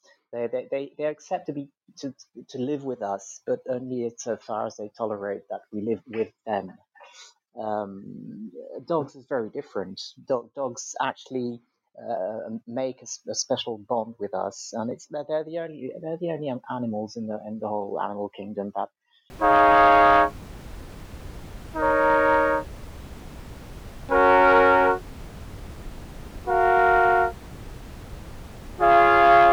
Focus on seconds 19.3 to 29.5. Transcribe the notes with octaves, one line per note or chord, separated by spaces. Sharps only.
D#4 G#4 C#5 F5
D#4 A#4 C#5
C#4 F#4 A#4
F#4 A#4 F5
F4 G#4 C#5 F5